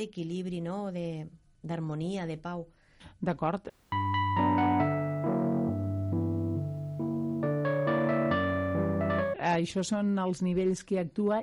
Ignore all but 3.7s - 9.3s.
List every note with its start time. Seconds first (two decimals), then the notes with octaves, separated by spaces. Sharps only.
3.92 G2 B5
4.14 B5
4.36 F#3 B3 D4 A#5
4.58 F#5
4.80 D3 E5
5.24 F#3 A#3 E4
5.68 G2
6.12 E3 B3 E4
6.55 D3
6.99 A#3 E4
7.43 D3 D5
7.65 C#5
7.87 A#3 E4 D5
8.09 E5
8.31 F#2 D5
8.75 E3 G3
9.01 E5
9.10 D5
9.19 C#5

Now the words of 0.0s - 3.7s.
d'equilibri, no? d'harmonia, de, de pau. D'acord,